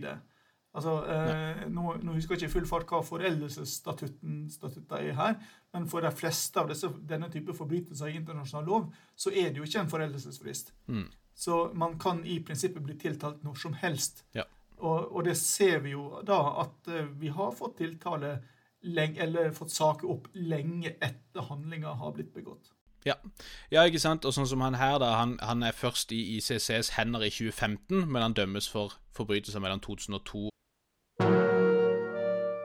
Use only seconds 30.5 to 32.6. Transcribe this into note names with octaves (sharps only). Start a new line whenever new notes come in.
A2 F#3 A#4
D5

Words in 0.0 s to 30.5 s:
det. Altså, eh, nå, nå, husker jeg ikke i full fart hva foreldelsesstatutten er her, men for de fleste av disse, denne type forbrytelser i internasjonal lov, så er det jo ikke en foreldelsesfrist. Mm. Så man kan i prinsippet bli tiltalt når som helst. Ja. Og, og, det ser vi jo da at uh, vi har fått tiltale lenge, eller fått saker opp lenge etter handlinga har blitt begått. Ja. ja, ikke sant. Og sånn som han her, da. Han, han, er først i ICCs hender i 2015, men han dømmes for forbrytelser mellom 2002